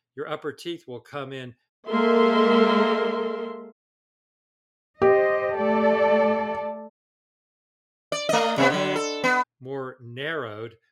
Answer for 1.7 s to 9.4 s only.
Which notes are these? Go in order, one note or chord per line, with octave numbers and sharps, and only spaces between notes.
G#3 A#3 A4 A#4 E5 C6
G4 C5 D#5
A3 A4 D5
D5
A3 D#5
C3 A3 B3
D3 F#3
A4
B3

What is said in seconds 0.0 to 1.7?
your upper teeth will come in